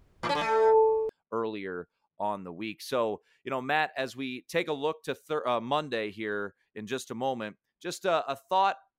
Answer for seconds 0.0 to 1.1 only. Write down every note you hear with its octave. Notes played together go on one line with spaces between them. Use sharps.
A2
C#4
D3
A3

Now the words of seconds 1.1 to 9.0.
earlier on the week. So, you know, Matt, as we take a look to thir- uh, Monday here in just a moment, just a, a thought